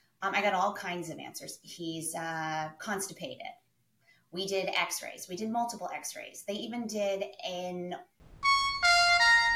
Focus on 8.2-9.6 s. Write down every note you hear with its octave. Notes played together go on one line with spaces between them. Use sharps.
C#6
F5
A#5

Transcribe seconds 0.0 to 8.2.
um, i got all kinds of answers he's uh, constipated we did x rays, we did multiple x rays. They even did an